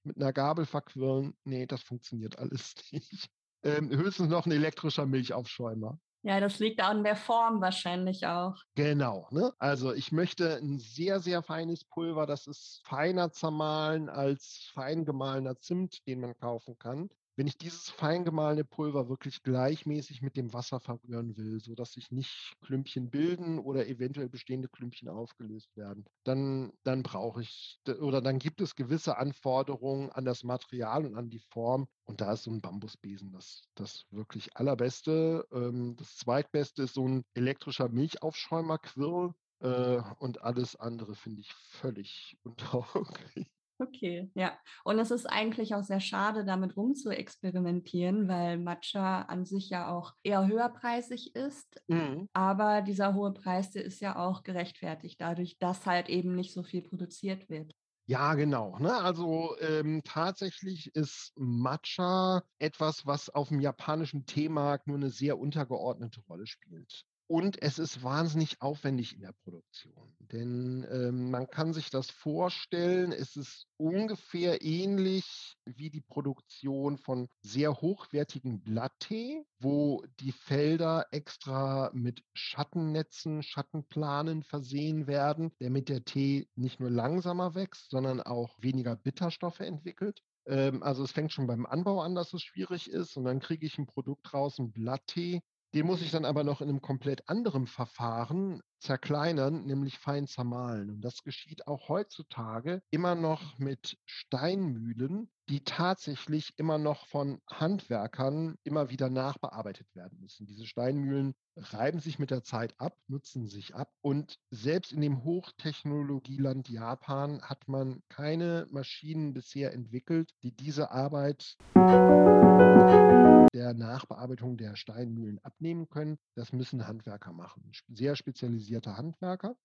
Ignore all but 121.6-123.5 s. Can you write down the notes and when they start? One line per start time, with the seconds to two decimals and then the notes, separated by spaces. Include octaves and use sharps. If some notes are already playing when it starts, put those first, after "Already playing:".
121.76 F#3
121.92 B4
122.09 D4
122.26 G#4
122.42 F#3
122.59 B4
122.76 F#3
122.92 G#4
123.09 B3
123.25 D#4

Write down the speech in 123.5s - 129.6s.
der Nachbearbeitung der Steinmühlen abnehmen können. Das müssen Handwerker machen, sehr spezialisierte Handwerker.